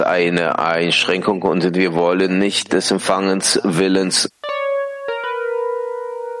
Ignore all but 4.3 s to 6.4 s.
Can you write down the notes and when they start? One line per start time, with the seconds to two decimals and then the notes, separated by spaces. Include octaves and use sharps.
4.44 D5
4.49 C#5
5.08 A#4
5.24 B4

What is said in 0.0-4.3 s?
eine Einschränkung und wir wollen nicht des Empfangenswillens